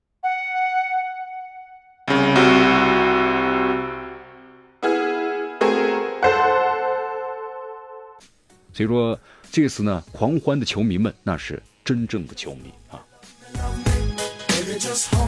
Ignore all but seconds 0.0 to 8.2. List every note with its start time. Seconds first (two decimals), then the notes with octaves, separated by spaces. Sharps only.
0.23 F#5
2.08 C2 C#3
2.36 C2 C3 F#4
4.83 B3 E4 G#4 F6
5.61 A3 B3 C4 F#4 G#4 A#4
6.23 A4 C5 F#5